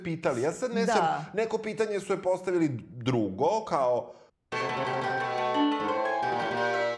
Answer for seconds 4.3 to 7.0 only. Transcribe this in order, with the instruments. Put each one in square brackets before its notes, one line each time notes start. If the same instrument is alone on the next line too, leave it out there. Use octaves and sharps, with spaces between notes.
[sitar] B2 [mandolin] A3
[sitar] C3
[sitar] B2 [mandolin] A3
[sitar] C3
[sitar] B2 [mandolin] G4
[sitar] C3
[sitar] B2 [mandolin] G4
[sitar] C3
[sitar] B2 [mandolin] A3
[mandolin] A3
D4
A3
[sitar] G#2
[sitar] A2 [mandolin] C5
[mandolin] G#5
[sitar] B2 [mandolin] G4
[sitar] A#2
[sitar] A2 [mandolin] G4
[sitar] A#2
[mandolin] G4
E5